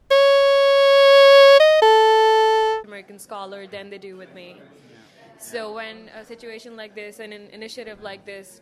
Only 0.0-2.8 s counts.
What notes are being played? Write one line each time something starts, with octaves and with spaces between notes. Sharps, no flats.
C#5
D#5
A4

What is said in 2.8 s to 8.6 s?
American scholar than they do with me. So when a situation like this and an initiative like this